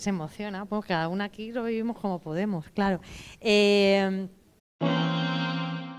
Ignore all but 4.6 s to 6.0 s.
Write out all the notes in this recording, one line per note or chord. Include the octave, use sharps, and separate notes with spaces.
E3 A#3 C4 C#4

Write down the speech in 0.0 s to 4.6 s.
se emociona, porque cada una aquí lo vivimos como podemos, claro. Eh,